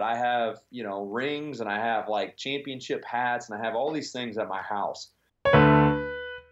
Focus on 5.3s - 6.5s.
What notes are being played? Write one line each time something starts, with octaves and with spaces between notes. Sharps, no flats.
C#5
D2 D3 A3 B4